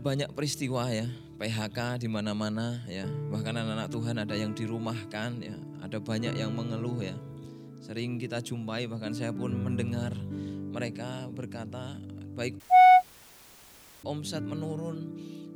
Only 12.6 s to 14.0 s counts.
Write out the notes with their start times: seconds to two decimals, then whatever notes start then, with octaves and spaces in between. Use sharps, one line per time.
12.71 F#5